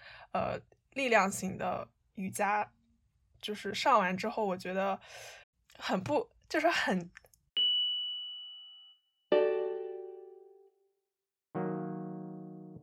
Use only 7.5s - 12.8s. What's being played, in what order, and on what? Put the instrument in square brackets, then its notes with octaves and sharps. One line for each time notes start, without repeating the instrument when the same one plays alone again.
[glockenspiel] F#7
[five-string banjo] F#4 G4 A4 D5
[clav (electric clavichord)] D#3 F#3 A#3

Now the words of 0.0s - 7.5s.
呃力量型的瑜伽，就是上完之后，我觉得很不，就是很